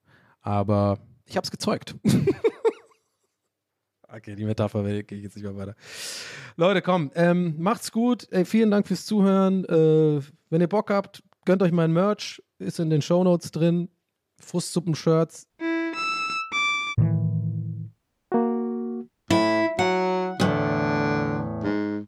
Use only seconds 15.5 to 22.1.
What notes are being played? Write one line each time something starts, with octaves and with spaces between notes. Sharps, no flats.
E4
E6
D6
A2 D#3 E3
A#3 F#4
A2 E4
F#3 F#5
E2 A2 D3
G#2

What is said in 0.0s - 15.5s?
aber ich habe es gezeugt. Okay, die Metapher gehe ich jetzt nicht mehr weiter. Leute, komm, ähm, macht's gut. Ey, vielen Dank fürs Zuhören. Äh, wenn ihr Bock habt, gönnt euch mein Merch. Ist in den Shownotes drin. Frustsuppen-Shirts